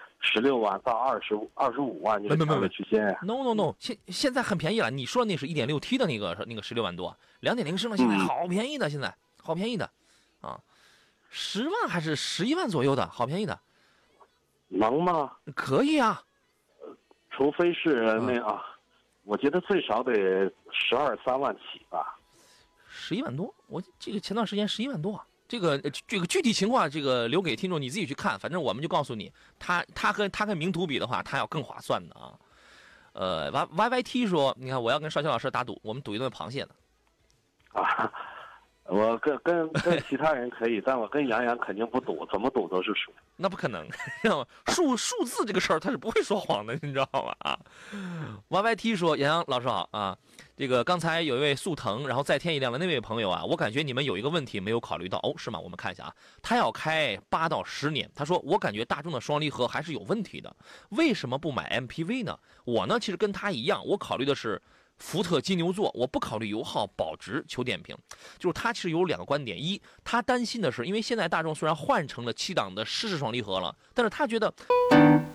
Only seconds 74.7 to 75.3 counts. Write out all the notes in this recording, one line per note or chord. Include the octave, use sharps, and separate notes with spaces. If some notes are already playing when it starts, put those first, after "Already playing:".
Already playing: B4
D#3 B3 D4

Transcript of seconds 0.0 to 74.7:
十六万到二十二十五万这个没没没区间。呀。No no no，现现在很便宜了。你说那是一点六 T 的那个那个十六万多，两点零升的现在嗯。好便宜的，现在。好便宜的，啊，十万还是十一万左右的，好便宜的，能吗？可以啊。除非是那啊，我觉得最少得十二三万起吧。十一万多，我这个前段时间十一万多啊，这个呃这个具体情况这个留给听众你自己去看，反正我们就告诉你，它它跟它跟名图比的话，它要更划算的啊。呃，Y Y Y T 说，你看我要跟邵青老师打赌，我们赌一顿螃蟹呢。啊，我跟跟跟其他人可以，但我跟杨洋肯定不赌，怎么赌都是输。那不可能，你知道吗？数数字这个事儿他是不会说谎的，你知道吗？啊，Y Y T 说杨洋老师好啊，这个刚才有一位速腾，然后再添一辆的那位朋友啊，我感觉你们有一个问题没有考虑到哦，是吗？我们看一下啊，他要开八到十年，他说我感觉大众的双离合还是有问题的，为什么不买 M P V 呢？我呢其实跟他一样，我考虑的是。福特金牛座，我不考虑油耗保值，求点评。就是他其实有两个观点：一，他担心的是，因为现在大众虽然换成了七档的湿式双离合了，但是他觉得